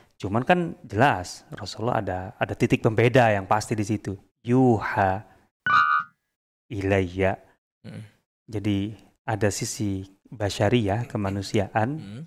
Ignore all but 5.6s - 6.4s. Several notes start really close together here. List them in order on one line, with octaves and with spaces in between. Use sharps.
F#6 D6 D#6 F6